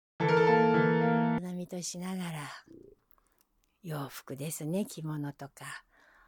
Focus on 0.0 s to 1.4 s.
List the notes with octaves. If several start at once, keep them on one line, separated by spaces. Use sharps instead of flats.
E3 A4
A#4
A4
A#3 A4
E3
A#3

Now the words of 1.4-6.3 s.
みとしながら、洋服ですね、着物とか。